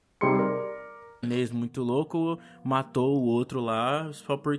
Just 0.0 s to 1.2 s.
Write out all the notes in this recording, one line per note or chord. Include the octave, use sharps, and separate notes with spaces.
C3 G3 D#4 G#4 C6 C#7
A#4 D5